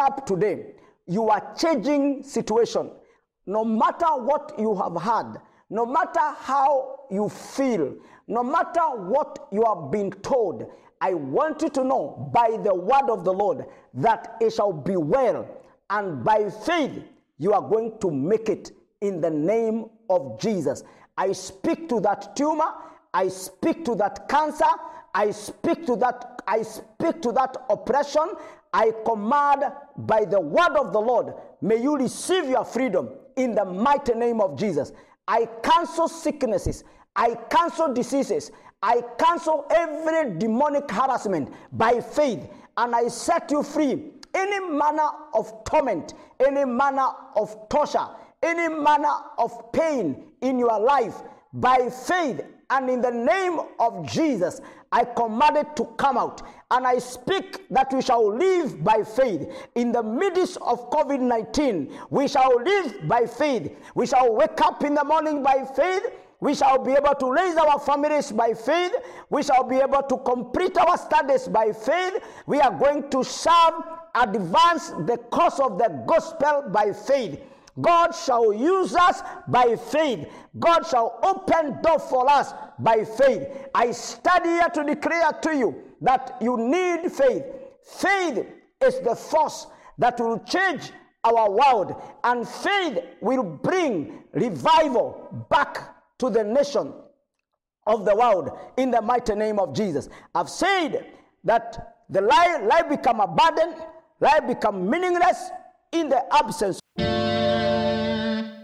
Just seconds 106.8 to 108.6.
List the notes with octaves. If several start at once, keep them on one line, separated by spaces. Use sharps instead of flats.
G#1 D#2 A3 F4 D5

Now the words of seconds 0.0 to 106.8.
up today. You are changing situation. No matter what you have had, no matter how you feel, no matter what you have been told, I want you to know by the word of the Lord that it shall be well. And by faith, you are going to make it in the name of Jesus. I speak to that tumor. I speak to that cancer. I speak to that I speak to that oppression. I command by the word of the Lord, may you receive your freedom in the mighty name of Jesus. I cancel sicknesses. I cancel diseases. I cancel every demonic harassment by faith and I set you free. Any manner of torment, any manner of torture, any manner of pain in your life by faith and in the name of Jesus, I command it to come out. And I speak that we shall live by faith. In the midst of COVID 19, we shall live by faith. We shall wake up in the morning by faith. We shall be able to raise our families by faith. We shall be able to complete our studies by faith. We are going to serve, and advance the cause of the gospel by faith. God shall use us by faith. God shall open door for us by faith. I study here to declare to you that you need faith. Faith is the force that will change our world, and faith will bring revival back to the nation of the world in the mighty name of Jesus. I've said that the life, life become a burden, life become meaningless in the absence